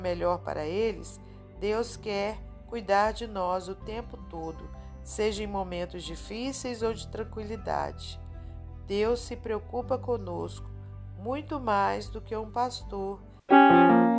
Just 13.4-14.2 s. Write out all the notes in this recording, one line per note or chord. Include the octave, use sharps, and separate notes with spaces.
C#4 G4
F3
A#3